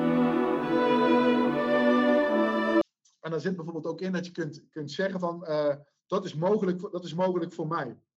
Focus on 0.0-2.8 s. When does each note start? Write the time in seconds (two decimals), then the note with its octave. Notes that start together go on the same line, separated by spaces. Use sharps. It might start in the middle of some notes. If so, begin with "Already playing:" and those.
Already playing: E3 B3 D4 F#4
0.60 D3 B3 E4 B4
1.45 B3 D4 F#4 D5
2.30 A3 E4 D5